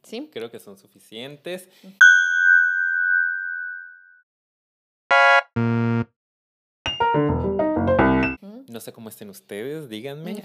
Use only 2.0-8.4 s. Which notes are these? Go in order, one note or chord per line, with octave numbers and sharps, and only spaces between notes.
F#6 G6
C#5 F5 G#5 B5
A#2
F7
A#4
D3
E1
G3
D#4
F#1
C5
C2
E7